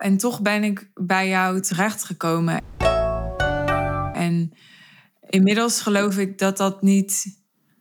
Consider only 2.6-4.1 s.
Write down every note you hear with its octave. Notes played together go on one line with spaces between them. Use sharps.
A1 F#4 A4 C#5 D#5 E5
F#1 D4 F#5
F#4 E5 G5 D6